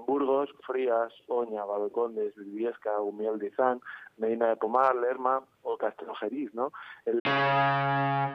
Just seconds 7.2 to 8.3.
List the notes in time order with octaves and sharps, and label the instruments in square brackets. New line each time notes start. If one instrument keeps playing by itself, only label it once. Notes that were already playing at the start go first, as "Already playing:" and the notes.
[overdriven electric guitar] C#3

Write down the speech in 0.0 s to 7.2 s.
Burgos, Frías, Oña, Babecondes, Vilviesca, Umiel de Izán, Medina de Pomar, Lerma o Castellojeriz, ¿no? En